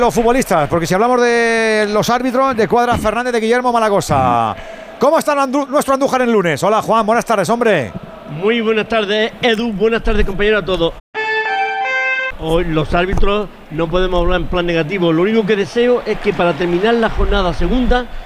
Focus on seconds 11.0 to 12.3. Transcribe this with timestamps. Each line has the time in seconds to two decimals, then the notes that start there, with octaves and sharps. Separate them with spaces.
11.16 A4
11.48 G5
11.82 C5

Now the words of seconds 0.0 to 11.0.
los futbolistas, porque si hablamos de los árbitros, de Cuadra Fernández, de Guillermo Malagosa. ¿Cómo está nuestro Andújar el lunes? Hola Juan, buenas tardes, hombre. Muy buenas tardes, Edu. Buenas tardes, compañeros, a todos.